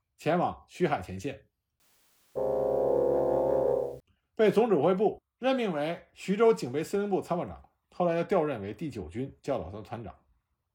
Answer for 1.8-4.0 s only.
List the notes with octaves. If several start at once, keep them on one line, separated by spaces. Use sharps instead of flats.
C#2 C3